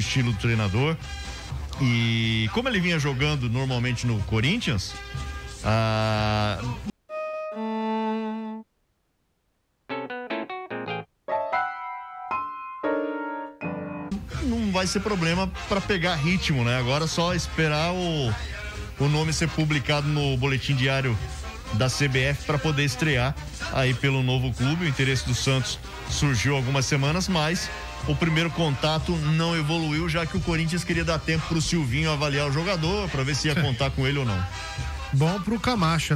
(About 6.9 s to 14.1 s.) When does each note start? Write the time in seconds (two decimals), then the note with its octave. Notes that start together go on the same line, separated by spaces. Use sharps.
7.11 D#5
7.54 A3
9.89 C3 C#4 A4
10.10 B3
10.30 A3 A#3 C#4 E4 F4 A4
10.50 F#4
10.70 A#2 G#3 C4
10.86 A1 G#4 F5 G5
11.28 C#5 D#5 E5 A5
11.52 F#5 G5 B5 E6 F#6 C7
12.31 C6 E6 D#7
12.83 D4 D#4 A4 A#4 C#5 D#5
13.61 G1 F2 D4 D#7